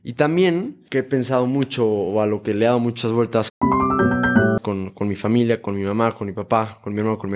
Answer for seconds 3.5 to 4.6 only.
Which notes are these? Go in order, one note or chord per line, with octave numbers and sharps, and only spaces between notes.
C3 G3 B5
C6
D6
E6
B2 F#3 G6
G6
G6
A2 G3 F#6